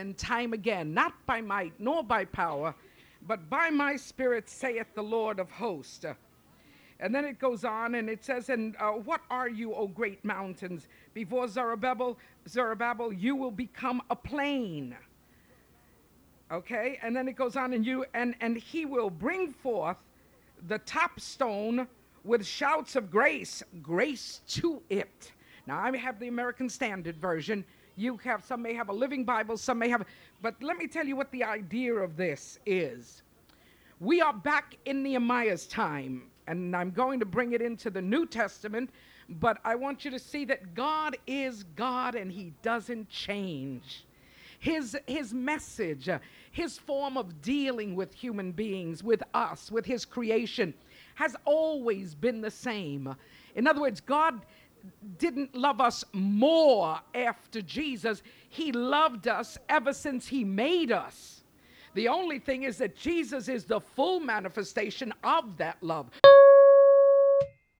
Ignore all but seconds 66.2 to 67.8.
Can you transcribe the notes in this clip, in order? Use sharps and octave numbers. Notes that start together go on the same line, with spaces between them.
C#5